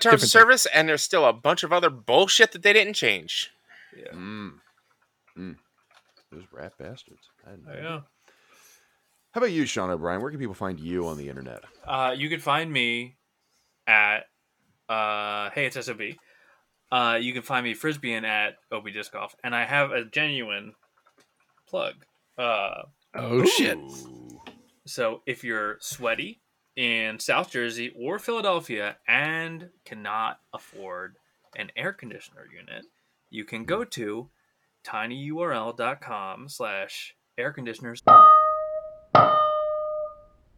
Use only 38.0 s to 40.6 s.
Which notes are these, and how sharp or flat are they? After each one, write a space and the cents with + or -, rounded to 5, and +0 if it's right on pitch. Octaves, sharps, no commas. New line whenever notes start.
D#5 -5
D#5 -30